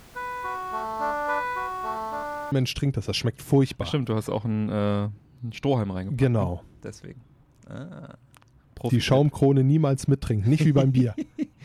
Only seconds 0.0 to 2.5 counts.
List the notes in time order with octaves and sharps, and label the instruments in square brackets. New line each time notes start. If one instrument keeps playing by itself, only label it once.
[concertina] B4
F#4
A3
D4
B4
F#4
A3
D4